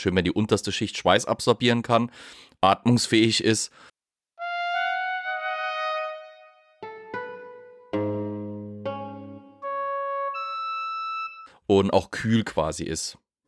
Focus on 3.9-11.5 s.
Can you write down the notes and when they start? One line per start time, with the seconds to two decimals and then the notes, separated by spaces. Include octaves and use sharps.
4.40 F5
4.73 F#5
5.27 D#5
6.83 A4
7.14 B4
7.93 G#2
8.85 C#4
9.63 C#5
10.34 E6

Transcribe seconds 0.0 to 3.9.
schön, wenn die unterste Schicht Schweiß absorbieren kann, atmungsfähig ist